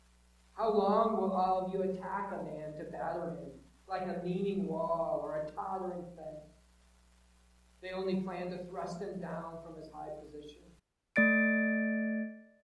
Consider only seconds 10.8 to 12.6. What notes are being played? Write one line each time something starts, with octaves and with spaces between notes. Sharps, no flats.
A3 D5 A6 D7